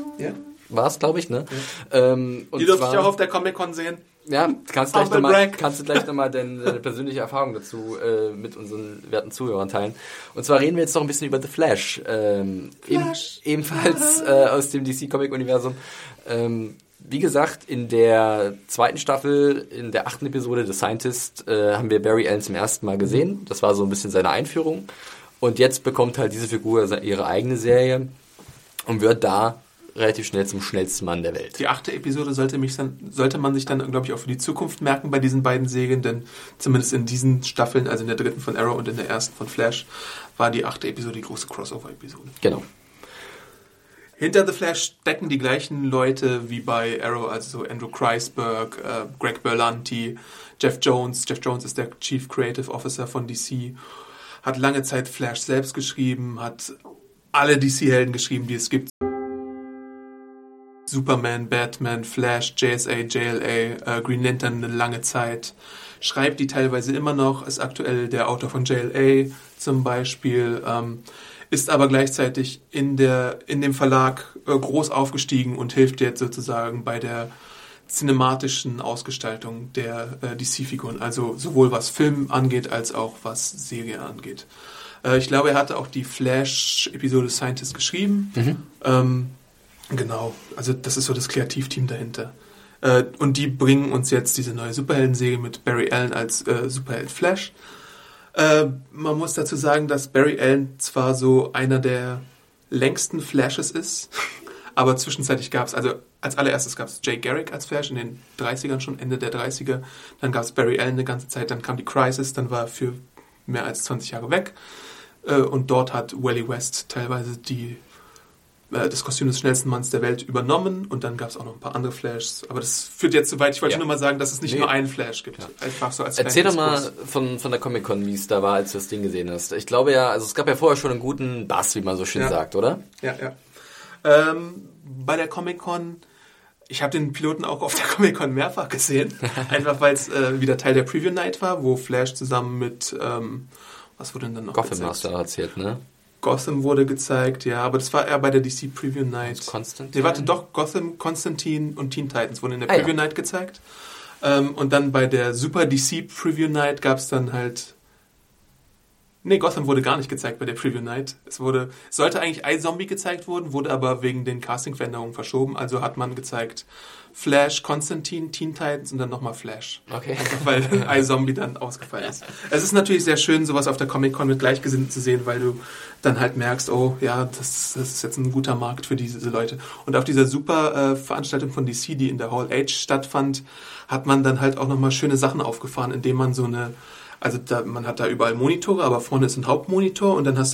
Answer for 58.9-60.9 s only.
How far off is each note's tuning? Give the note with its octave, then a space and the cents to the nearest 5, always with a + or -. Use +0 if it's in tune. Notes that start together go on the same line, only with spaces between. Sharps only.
C4 +0 G4 +30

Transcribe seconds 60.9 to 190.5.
Superman, Batman, Flash, JSA, JLA, äh, Green Lantern eine lange Zeit. Schreibt die teilweise immer noch, ist aktuell der Autor von JLA zum Beispiel. Ähm, ist aber gleichzeitig in, der, in dem Verlag äh, groß aufgestiegen und hilft jetzt sozusagen bei der cinematischen Ausgestaltung der äh, DC-Figuren. Also sowohl was Film angeht, als auch was Serie angeht. Äh, ich glaube, er hatte auch die Flash-Episode Scientist geschrieben. Ähm, genau, also das ist so das Kreativteam dahinter. Äh, und die bringen uns jetzt diese neue Superhelden-Serie mit Barry Allen als äh, Superheld Flash. Äh, man muss dazu sagen, dass Barry Allen zwar so einer der längsten Flashes ist, Aber zwischenzeitlich gab es, also als allererstes gab es Jay Garrick als Flash in den 30ern schon, Ende der 30er. Dann gab es Barry Allen eine ganze Zeit, dann kam die Crisis, dann war er für mehr als 20 Jahre weg. Äh, und dort hat Wally West teilweise die, äh, das Kostüm des schnellsten Manns der Welt übernommen. Und dann gab es auch noch ein paar andere Flashs. Aber das führt jetzt zu weit. Ich wollte Ja. nur mal sagen, dass es nicht Nee. nur einen Flash gibt. Einfach so als Erzähl doch mal von, von der Comic-Con, wie es da war, als du das Ding gesehen hast. Ich glaube ja, also es gab ja vorher schon einen guten Bass, wie man so schön Ja. sagt, oder? Ja, ja. Ähm, bei der Comic-Con, ich habe den Piloten auch auf der Comic-Con mehrfach gesehen. einfach weil es äh, wieder Teil der Preview Night war, wo Flash zusammen mit, ähm, was wurde denn dann noch Gotham gezeigt? du erzählt, ne? Gotham wurde gezeigt, ja, aber das war eher bei der DC Preview Night. Konstantin? Nee, warte, doch, Gotham, Konstantin und Teen Titans wurden in der Ah, ja. Preview Night gezeigt. Ähm, und dann bei der Super DC Preview Night gab es dann halt. Nee, Gotham wurde gar nicht gezeigt bei der Preview Night. Es wurde, sollte eigentlich iZombie gezeigt worden, wurde aber wegen den Casting-Veränderungen verschoben. Also hat man gezeigt Flash, Konstantin, Teen Titans und dann nochmal Flash. Okay. Einfach weil iZombie dann ausgefallen ist. Es ist natürlich sehr schön, sowas auf der Comic-Con mit Gleichgesinnten zu sehen, weil du dann halt merkst, oh ja, das, das ist jetzt ein guter Markt für diese Leute. Und auf dieser super äh, Veranstaltung von DC, die in der Hall H stattfand, hat man dann halt auch nochmal schöne Sachen aufgefahren, indem man so eine, also da, man hat da überall Monitore, aber vorne ist ein Hauptmonitor und dann hast